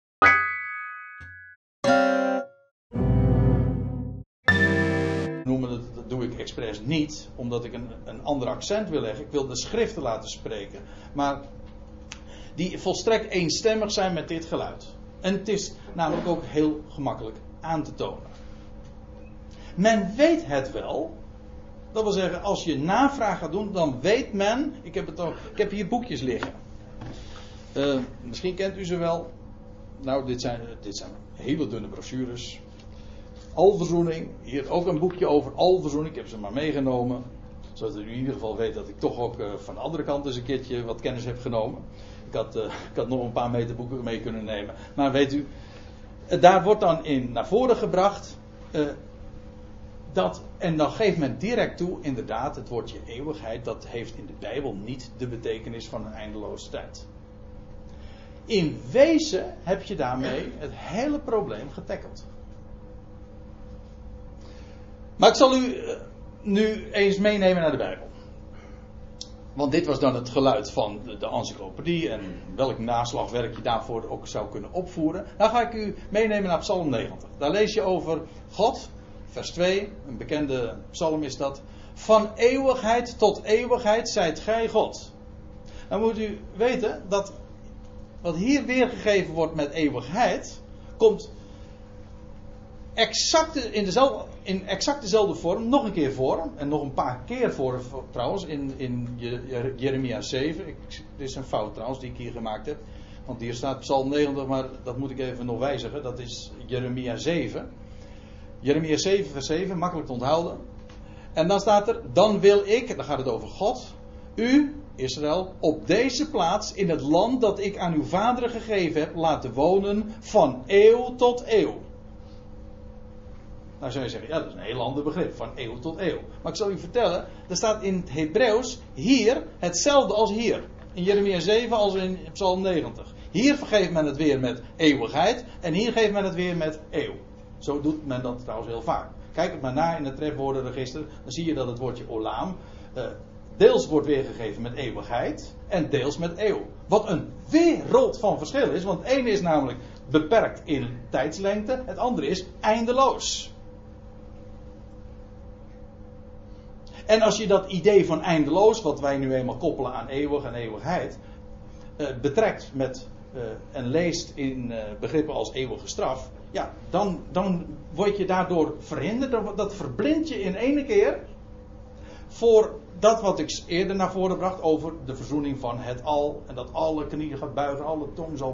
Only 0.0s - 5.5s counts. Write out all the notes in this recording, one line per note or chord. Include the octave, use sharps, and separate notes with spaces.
D#6 F#6 G#6 B6 C#7
G3 C4 C#5 F5
A#1 G2 C3 B3
F#2 D#3 G3 C4 E4 A6